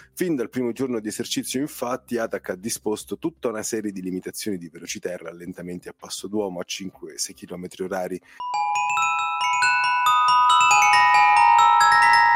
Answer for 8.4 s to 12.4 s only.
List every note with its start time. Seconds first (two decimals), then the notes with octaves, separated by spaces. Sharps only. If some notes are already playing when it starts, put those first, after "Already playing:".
Already playing: B5
8.54 G#5
8.75 B5 D#7
8.90 E7
8.97 E6
9.02 D#7
9.19 E6
9.41 B5 C#7
9.53 D#7
9.62 F#6 E7
9.84 B5
10.06 D#6
10.28 B5
10.50 E6 F#7
10.61 E7
10.71 G#5 D#7
10.82 C#7
10.93 B5 A#6
11.14 G#5
11.37 A#5
11.59 E6
11.81 E6 G#6
11.92 A#6
12.02 A#5 B6
12.13 A#6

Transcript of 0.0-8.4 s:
Fin dal primo giorno di esercizio infatti ATAC ha disposto tutta una serie di limitazioni di velocità e rallentamenti a passo d'uomo a 5-6 km orari